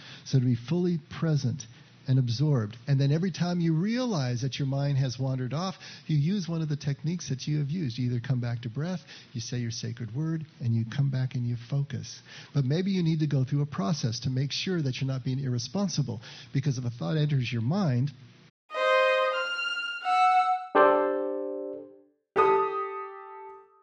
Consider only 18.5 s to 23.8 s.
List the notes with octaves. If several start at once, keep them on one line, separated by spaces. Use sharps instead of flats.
C5 D#5
F6
F#5 E6
D4 G4 A4 C5 D5
G4 A4 D#6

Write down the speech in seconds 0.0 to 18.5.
So to be fully present and absorbed, and then every time you realize that your mind has wandered off, you use one of the techniques that you have used. You either come back to breath, you say your sacred word, and you come back and you focus. But maybe you need to go through a process to make sure that you're not being irresponsible. Because if a thought enters your mind,